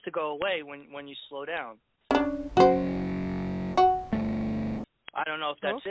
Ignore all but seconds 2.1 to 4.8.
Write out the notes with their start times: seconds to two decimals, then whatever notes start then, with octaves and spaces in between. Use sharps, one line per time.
2.11 C#4 D4
2.57 F#1 F#3 C#4 F#4 C5
3.77 F#4
4.13 G1 F2 A3